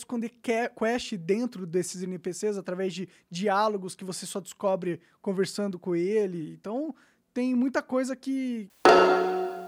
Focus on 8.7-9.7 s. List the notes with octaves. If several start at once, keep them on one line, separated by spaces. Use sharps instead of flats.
F#3 F5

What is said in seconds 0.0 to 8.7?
esconder quest dentro desses NPCs através de diálogos que você só descobre conversando com ele. Então, tem muita coisa que,